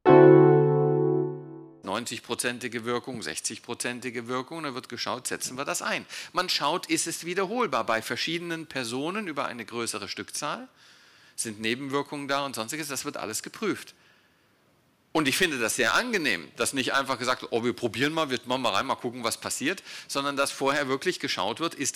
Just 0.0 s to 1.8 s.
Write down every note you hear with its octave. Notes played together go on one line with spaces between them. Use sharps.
D3 C4 E4 F#4 A4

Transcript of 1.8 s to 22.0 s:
90-prozentige Wirkung, 60-prozentige Wirkung. Da wird geschaut, setzen wir das ein. Man schaut, ist es wiederholbar bei verschiedenen Personen über eine größere Stückzahl? Sind Nebenwirkungen da und sonstiges? Das wird alles geprüft. Und ich finde das sehr angenehm, dass nicht einfach gesagt wird, oh, wir probieren mal, wir machen mal rein, mal gucken, was passiert, sondern dass vorher wirklich geschaut wird, ist